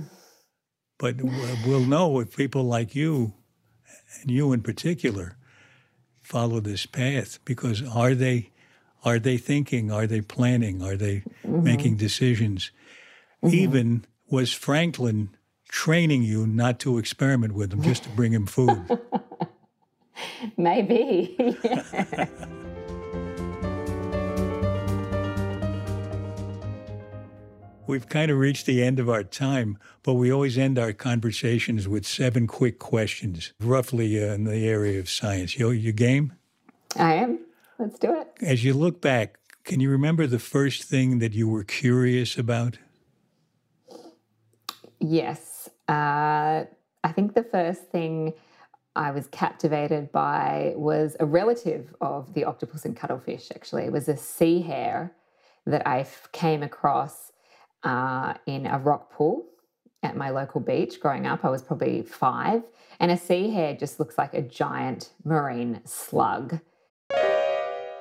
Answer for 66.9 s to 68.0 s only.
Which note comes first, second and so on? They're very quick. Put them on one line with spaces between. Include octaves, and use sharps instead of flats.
C#5 F5 D#5 B4 G4